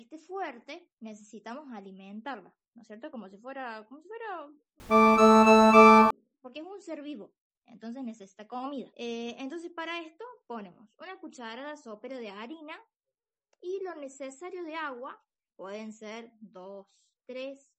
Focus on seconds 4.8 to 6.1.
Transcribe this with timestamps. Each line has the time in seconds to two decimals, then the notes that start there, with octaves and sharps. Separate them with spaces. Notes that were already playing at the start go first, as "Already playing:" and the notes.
4.90 A3 D6
5.18 A3 E6
5.46 A3 E6
5.73 A3 D6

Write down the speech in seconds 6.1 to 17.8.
porque es un ser vivo, entonces necesita comida. Eh, entonces para esto ponemos una cucharada sopera de harina y lo necesario de agua, pueden ser dos, tres